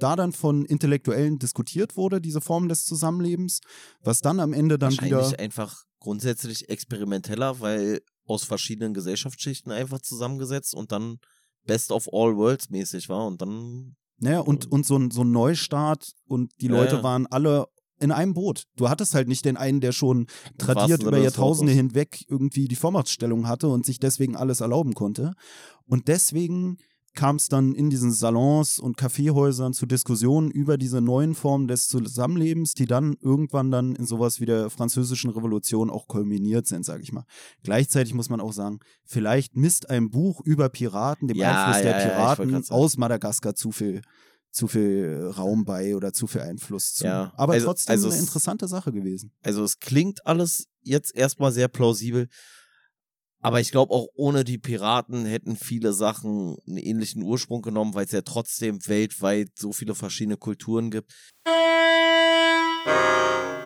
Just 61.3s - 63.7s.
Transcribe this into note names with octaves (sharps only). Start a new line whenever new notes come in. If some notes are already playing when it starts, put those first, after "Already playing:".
E4
F#2 C3 D#3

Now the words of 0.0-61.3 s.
da dann von Intellektuellen diskutiert wurde, diese Form des Zusammenlebens, was dann am Ende dann Wahrscheinlich wieder einfach grundsätzlich experimenteller, weil aus verschiedenen Gesellschaftsschichten einfach zusammengesetzt und dann Best of All Worlds mäßig war und dann naja, und, und so ein, so ein Neustart und die Leute ja. waren alle in einem Boot. Du hattest halt nicht den einen, der schon tradiert über Jahrtausende hinweg irgendwie die Vormachtstellung hatte und sich deswegen alles erlauben konnte. Und deswegen kam es dann in diesen Salons und Kaffeehäusern zu Diskussionen über diese neuen Formen des Zusammenlebens, die dann irgendwann dann in sowas wie der französischen Revolution auch kulminiert sind, sage ich mal. Gleichzeitig muss man auch sagen, vielleicht misst ein Buch über Piraten, dem ja, Einfluss ja, der Piraten ja, aus Madagaskar zu viel zu viel Raum bei oder zu viel Einfluss zu. Ja, Aber also, trotzdem also eine interessante Sache gewesen. Also es klingt alles jetzt erstmal sehr plausibel. Aber ich glaube, auch ohne die Piraten hätten viele Sachen einen ähnlichen Ursprung genommen, weil es ja trotzdem weltweit so viele verschiedene Kulturen gibt,